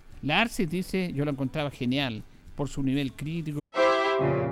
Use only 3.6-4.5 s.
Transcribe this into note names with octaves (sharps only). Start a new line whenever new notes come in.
E4 G4 C5 E5
F2 A#2 C#3